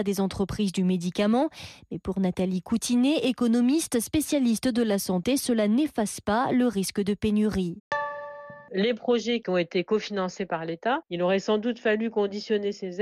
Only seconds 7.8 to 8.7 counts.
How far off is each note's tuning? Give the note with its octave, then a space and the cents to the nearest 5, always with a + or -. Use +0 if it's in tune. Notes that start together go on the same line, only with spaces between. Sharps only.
D5 -25 A5 +0